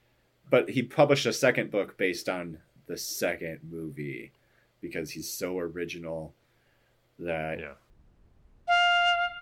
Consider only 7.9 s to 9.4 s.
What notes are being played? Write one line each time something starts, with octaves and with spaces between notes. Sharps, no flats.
F5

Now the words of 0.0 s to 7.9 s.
But he published a second book based on the second movie because he's so original that Yeah.